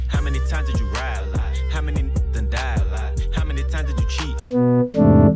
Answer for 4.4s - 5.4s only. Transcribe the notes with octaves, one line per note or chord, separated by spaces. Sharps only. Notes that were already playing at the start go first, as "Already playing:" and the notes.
B2 B3
E2 G#2 C3 A3 D4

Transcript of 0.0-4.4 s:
How many times did you ride? A lot. How many done died? A lot. How many times did you cheat?